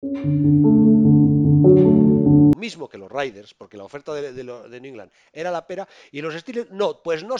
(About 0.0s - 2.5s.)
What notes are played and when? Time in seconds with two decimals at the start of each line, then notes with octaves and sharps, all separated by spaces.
0.03 C#4
0.23 D3
0.44 D3
0.64 A3
0.84 A3
1.05 D3
1.25 D3
1.44 D3
1.64 F#3
1.84 A3
2.05 F#3
2.26 D3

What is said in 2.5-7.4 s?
mismo que los Raiders, porque la oferta de, New England era la pera, y los Steelers no, pues no